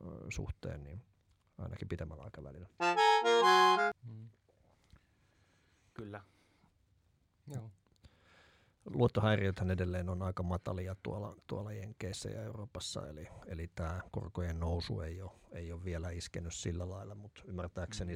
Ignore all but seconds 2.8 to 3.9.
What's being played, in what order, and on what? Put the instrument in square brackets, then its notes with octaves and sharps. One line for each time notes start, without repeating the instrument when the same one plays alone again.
[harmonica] F3 A5
A4 G#5 A#5
A#3 F4 A#4
F#3 G#5 C6
G#3 F5